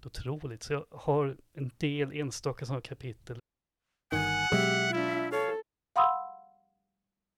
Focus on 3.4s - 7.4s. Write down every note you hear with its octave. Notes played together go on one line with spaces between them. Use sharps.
G1 D#3 F#5 G#5
B2 F#3 G#3 G4 E5
D4 E4 F4
A4 C#5 F5
F5 F#5 B5 C6 D#6 E6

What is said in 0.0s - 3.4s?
otroligt. Så jag har en del enstaka sådana kapitel